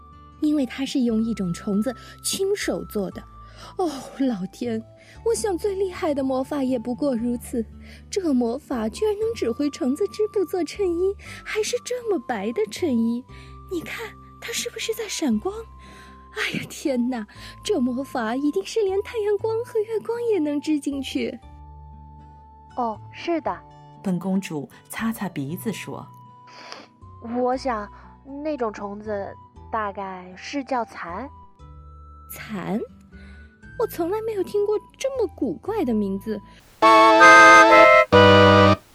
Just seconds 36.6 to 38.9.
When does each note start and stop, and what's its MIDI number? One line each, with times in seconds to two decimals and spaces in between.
36.82 37.84 64
36.82 37.84 69
36.82 37.09 85
37.19 37.62 72
37.19 37.62 87
37.19 37.62 91
37.68 38.00 72
37.68 38.00 75
37.68 38.00 76
38.13 38.73 43
38.13 38.73 63
38.13 38.65 71
38.13 38.73 74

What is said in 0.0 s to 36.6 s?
因为它是用一种虫子亲手做的。哦，老天！我想最厉害的魔法也不过如此。这魔法居然能指挥虫子织布做衬衣，还是这么白的衬衣。你看，它是不是在闪光？哎呀，天哪！这魔法一定是连太阳光和月光也能织进去。哦，是的。本公主擦擦鼻子说：“我想，那种虫子大概是叫蚕。蚕。”我从来没有听过这么古怪的名字，